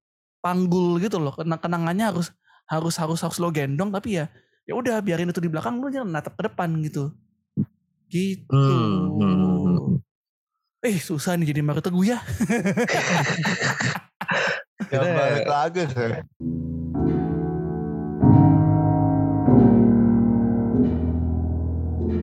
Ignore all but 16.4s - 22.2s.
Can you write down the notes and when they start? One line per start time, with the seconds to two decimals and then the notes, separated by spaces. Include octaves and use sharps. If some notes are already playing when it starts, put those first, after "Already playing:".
Already playing: E2 C#3 E3
16.94 D2 C3 E3
18.21 A1 G#2 D#3 G#3
19.46 C2 A#2 G3 C4
20.71 E1 E2 B2 G#3
22.00 F3 A3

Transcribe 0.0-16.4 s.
panggul gitu loh. Kena- kenangannya harus harus harus harus lo gendong tapi ya ya udah biarin itu di belakang lo jangan natap ke depan gitu. Gitu. Hmm, hmm, hmm. eh susah nih jadi ya Ya Kita- balik lagi sih.